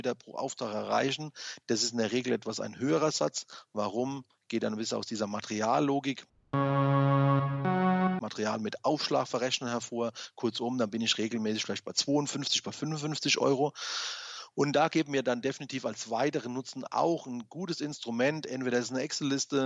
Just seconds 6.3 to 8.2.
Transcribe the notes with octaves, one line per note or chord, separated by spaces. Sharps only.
C#3
F#3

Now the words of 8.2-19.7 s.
Material mit Aufschlagverrechnung hervor. Kurzum, dann bin ich regelmäßig vielleicht bei 52, bei 55 Euro. Und da geben wir dann definitiv als weiteren Nutzen auch ein gutes Instrument. Entweder ist eine Excel-Liste,